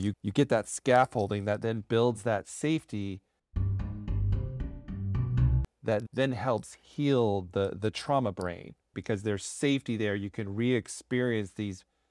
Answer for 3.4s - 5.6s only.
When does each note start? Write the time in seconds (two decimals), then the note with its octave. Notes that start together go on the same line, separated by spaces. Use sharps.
3.56 G2
3.79 G#2
4.08 G1
4.32 C3
4.60 D4
4.88 G2
5.15 B2
5.37 C2